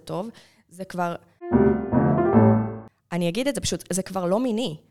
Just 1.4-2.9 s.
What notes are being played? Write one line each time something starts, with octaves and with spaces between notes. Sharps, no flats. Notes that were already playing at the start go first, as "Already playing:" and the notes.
Already playing: F4
E1 D2 C3 G3
F1 F2 D3
E4
F4
G4
A1 A2 G3 A4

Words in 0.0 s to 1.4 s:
טוב, זה כבר,